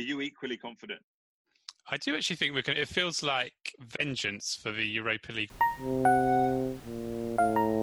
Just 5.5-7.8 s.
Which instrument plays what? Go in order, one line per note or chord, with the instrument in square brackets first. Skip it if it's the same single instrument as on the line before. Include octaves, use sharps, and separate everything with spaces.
[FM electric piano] A#5
[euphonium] C3
[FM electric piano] F#5
[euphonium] A#2
[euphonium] A2 [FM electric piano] F5
[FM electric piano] A#5